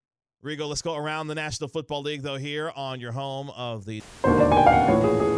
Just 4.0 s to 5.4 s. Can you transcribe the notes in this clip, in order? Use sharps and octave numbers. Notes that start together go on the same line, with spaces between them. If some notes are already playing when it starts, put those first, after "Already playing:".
E1 D#2 D3 C5
D5
G#5
G5
F5
F#5
A#1 A2 E3 C#5
G#4
G#4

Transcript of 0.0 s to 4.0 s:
Rigo, let's go around the National Football League, though, here on your home of the